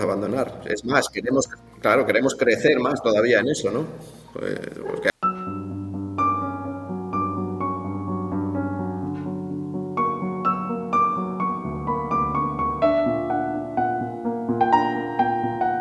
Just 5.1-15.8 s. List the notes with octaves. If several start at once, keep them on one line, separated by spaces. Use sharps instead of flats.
F#3 E6
G2
G2
G2
C#4 D6
C#4
C#4
F#3
G2 D6
F#3
C#4 C#6
G2
F#3
G2
C#4
F#3
D3
F#3
D3
F#3
A#3 C#6
F#3
F#3 E6
A#3
A#3 D6
F#3
F#3 C#6
D2
A#3 B5
D2 D6
D3 C#6
D2 C#6
D4 E5
A#2
D4 F#5
D4
A#2 F#5
A#2
A#3
A#2
G5
D4 A#5
A#3
A#2 G5
A#2
F#5